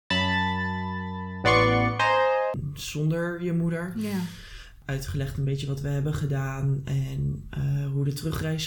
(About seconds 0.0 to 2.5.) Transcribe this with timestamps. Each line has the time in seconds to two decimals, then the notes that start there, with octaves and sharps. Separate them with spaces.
0.10 F#2 A5 B5 A6
1.44 A1 B3 D5 C6 C#6 C#7
1.99 C5 D#5 G#5 A#5